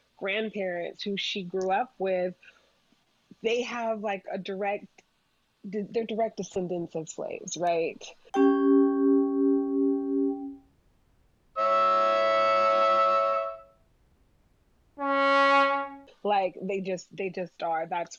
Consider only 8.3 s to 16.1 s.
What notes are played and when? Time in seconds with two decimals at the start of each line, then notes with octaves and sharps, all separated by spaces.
8.34 C#4 G4 G5
11.58 C#5 E5 E6
14.99 C#4